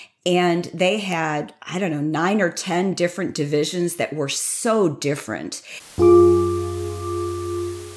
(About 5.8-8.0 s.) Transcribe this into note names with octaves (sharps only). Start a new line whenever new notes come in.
F#2 F4 G#4 D6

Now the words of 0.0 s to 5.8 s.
And they had i don't know 9 or 10 different divisions that were so different.